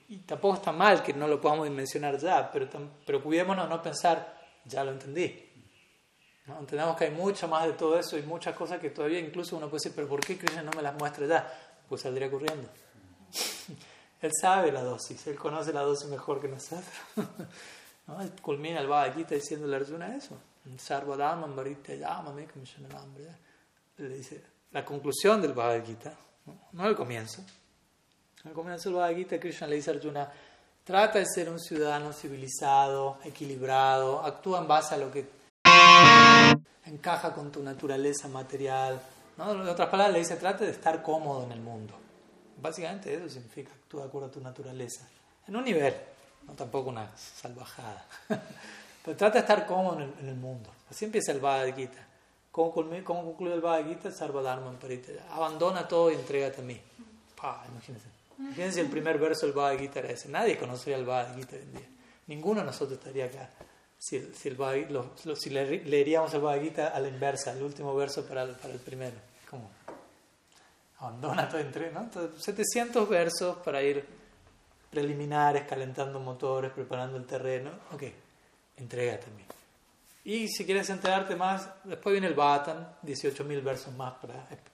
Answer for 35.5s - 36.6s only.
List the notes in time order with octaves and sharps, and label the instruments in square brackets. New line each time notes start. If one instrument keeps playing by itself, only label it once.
[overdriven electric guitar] F4 C5 [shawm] C#6
[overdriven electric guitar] D3 A#3